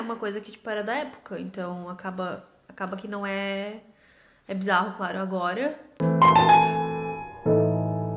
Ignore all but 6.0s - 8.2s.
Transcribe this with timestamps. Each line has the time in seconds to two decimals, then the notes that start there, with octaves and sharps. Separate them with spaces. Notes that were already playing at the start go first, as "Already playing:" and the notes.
Already playing: E3 A3 C4
6.22 C6
6.36 A5
6.49 G#5
7.45 A2 E3 A3 D#4 A4